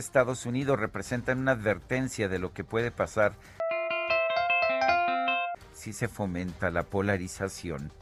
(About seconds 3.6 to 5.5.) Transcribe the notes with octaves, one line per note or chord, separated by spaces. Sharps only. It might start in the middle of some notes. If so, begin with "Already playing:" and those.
Already playing: E5
F4
F4
C5 E5
C5
F5
C5
E5
C4
G5
F4 F5
C4
C5